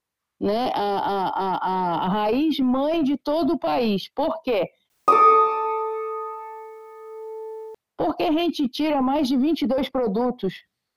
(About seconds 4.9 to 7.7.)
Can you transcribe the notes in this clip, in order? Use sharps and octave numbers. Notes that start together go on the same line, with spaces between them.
A4 D6 D#6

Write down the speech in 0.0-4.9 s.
né? A, a, a, a raiz mãe de todo o país. Por quê?